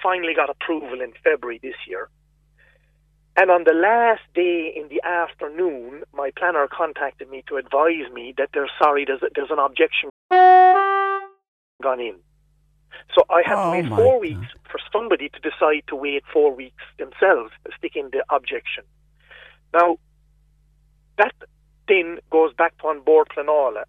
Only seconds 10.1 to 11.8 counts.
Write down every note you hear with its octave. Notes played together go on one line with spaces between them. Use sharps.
F#4
G4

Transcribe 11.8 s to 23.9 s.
gone in. So I have Oh, to wait four weeks for somebody to decide to wait four weeks themselves sticking stick the objection. Now, that then goes back to An Bord Pleanála.